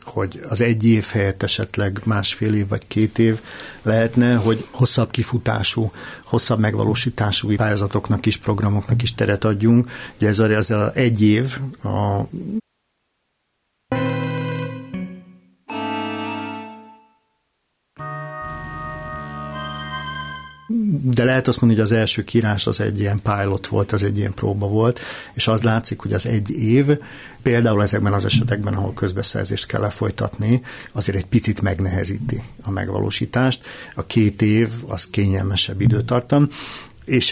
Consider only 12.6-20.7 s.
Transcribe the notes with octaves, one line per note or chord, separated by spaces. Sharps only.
A#2 D#3 C4 B4 C5
F#3
G#2 A3 A#3 C#4 D#4 A5
D3 D#4 F#4 D#5
F1 D#2
D2
C6 G6